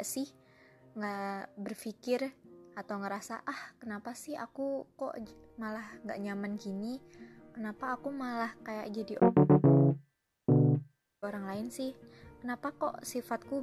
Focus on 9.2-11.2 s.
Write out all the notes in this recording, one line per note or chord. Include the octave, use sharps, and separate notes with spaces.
F#3 A#3
D3 F#3
D3 F#3
C#3 E3
B2 D3